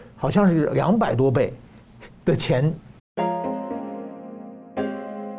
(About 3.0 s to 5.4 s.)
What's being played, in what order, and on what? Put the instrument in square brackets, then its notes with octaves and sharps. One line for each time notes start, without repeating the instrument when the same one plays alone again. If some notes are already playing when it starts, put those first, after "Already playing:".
[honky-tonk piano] F3 G#3 [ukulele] A#4 C#5 F5 A#5
[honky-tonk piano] G#3 C4
A#3 C#4
[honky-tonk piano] G#3 C4 [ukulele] G4 C#5 F5